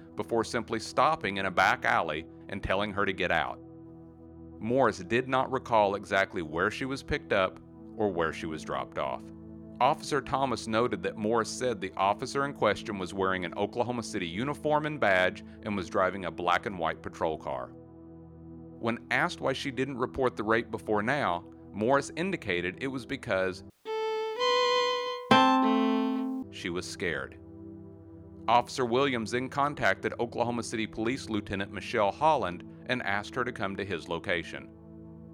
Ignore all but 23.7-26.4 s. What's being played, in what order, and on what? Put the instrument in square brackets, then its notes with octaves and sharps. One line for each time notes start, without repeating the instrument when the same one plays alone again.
[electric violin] A4
B4 C6
[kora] C4 [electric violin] A5
[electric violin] A3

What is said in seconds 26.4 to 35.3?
she was scared. Officer Williams then contacted Oklahoma City Police Lieutenant Michelle Holland and asked her to come to his location.